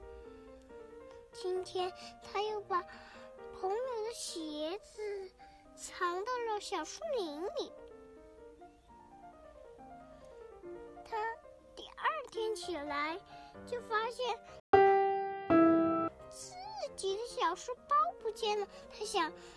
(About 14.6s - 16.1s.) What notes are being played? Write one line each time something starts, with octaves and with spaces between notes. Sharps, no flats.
G4
E4